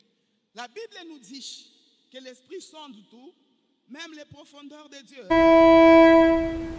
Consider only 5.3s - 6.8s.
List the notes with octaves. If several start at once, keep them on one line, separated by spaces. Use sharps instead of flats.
E4